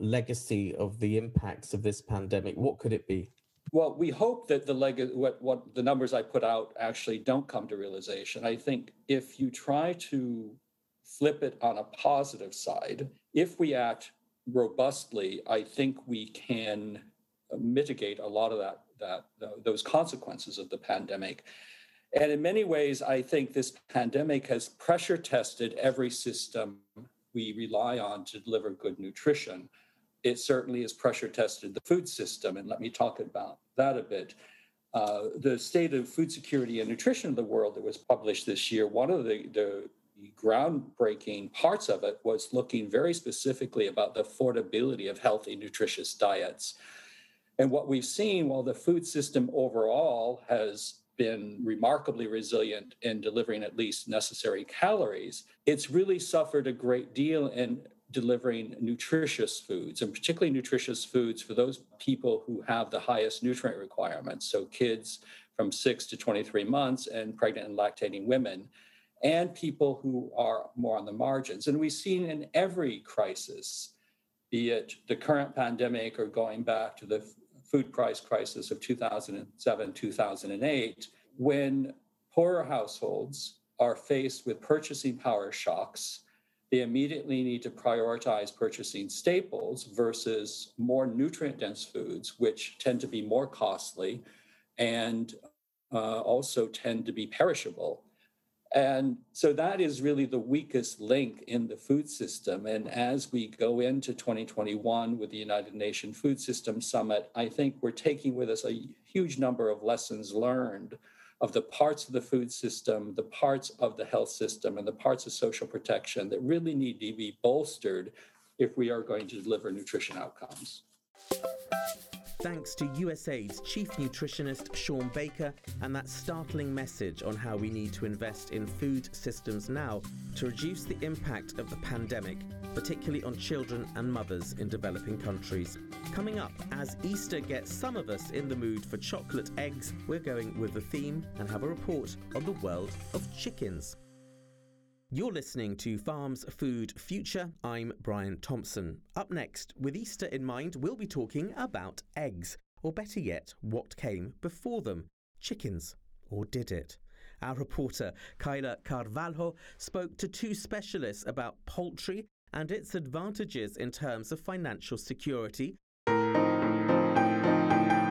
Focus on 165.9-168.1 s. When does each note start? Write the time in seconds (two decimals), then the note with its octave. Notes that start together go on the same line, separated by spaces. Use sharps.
166.07 A2 A#4
166.35 F3 C4 D#4
166.62 A2
166.89 F3 C4 D#4
167.15 A2 G5
167.44 F3 C4 D#4
167.70 A2 G5
167.90 G5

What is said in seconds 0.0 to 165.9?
legacy of the impacts of this pandemic, what could it be? Well, we hope that the leg what what the numbers I put out actually don't come to realization. I think if you try to flip it on a positive side, if we act robustly, I think we can mitigate a lot of that that those consequences of the pandemic. And in many ways, I think this pandemic has pressure tested every system we rely on to deliver good nutrition. It certainly has pressure tested the food system, and let me talk about that a bit. Uh, the state of food security and nutrition of the world that was published this year, one of the, the groundbreaking parts of it was looking very specifically about the affordability of healthy, nutritious diets. And what we've seen, while the food system overall has been remarkably resilient in delivering at least necessary calories, it's really suffered a great deal in delivering nutritious foods, and particularly nutritious foods for those people who have the highest nutrient requirements. So, kids from six to 23 months and pregnant and lactating women, and people who are more on the margins. And we've seen in every crisis, be it the current pandemic or going back to the food price crisis of 2007, 2008, when poorer households are faced with purchasing power shocks, they immediately need to prioritize purchasing staples versus more nutrient dense foods, which tend to be more costly and uh, also tend to be perishable. And so that is really the weakest link in the food system. And as we go into 2021 with the United Nations Food System Summit, I think we're taking with us a huge number of lessons learned of the parts of the food system, the parts of the health system, and the parts of social protection that really need to be bolstered if we are going to deliver nutrition outcomes thanks to USAID's chief nutritionist Shawn Baker and that startling message on how we need to invest in food systems now to reduce the impact of the pandemic, particularly on children and mothers in developing countries. Coming up, as Easter gets some of us in the mood for chocolate eggs, we're going with the theme and have a report on the world of chickens. You're listening to Farms Food Future. I'm Brian Thompson. Up next, with Easter in mind, we'll be talking about eggs, or better yet, what came before them chickens, or did it? Our reporter, Kyla Carvalho, spoke to two specialists about poultry and its advantages in terms of financial security,